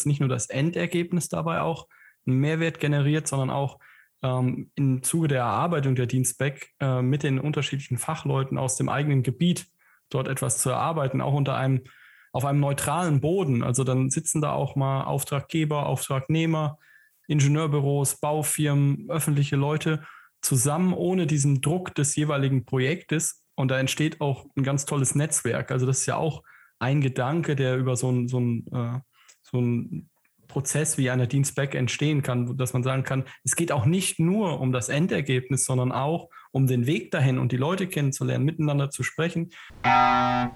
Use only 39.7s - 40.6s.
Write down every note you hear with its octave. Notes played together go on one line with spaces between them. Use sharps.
B2 F#5 G5 A#5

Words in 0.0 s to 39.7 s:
nicht nur das Endergebnis dabei auch einen Mehrwert generiert, sondern auch ähm, im Zuge der Erarbeitung der Dienstback äh, mit den unterschiedlichen Fachleuten aus dem eigenen Gebiet dort etwas zu erarbeiten, auch unter einem auf einem neutralen Boden. Also dann sitzen da auch mal Auftraggeber, Auftragnehmer, Ingenieurbüros, Baufirmen, öffentliche Leute zusammen ohne diesen Druck des jeweiligen Projektes. Und da entsteht auch ein ganz tolles Netzwerk. Also das ist ja auch ein Gedanke, der über so ein, so ein, äh, so ein Prozess wie einer Dienstback entstehen kann, dass man sagen kann, es geht auch nicht nur um das Endergebnis, sondern auch um den Weg dahin und die Leute kennenzulernen, miteinander zu sprechen.